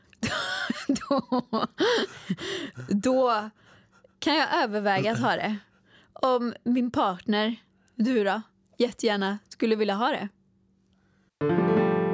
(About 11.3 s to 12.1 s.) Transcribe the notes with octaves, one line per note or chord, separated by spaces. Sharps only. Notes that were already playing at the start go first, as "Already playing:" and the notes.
D3
F3
G3
A3
G3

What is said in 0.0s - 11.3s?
då, då kan jag överväga att ha det. Om min partner, du då, jättegärna skulle vilja ha det.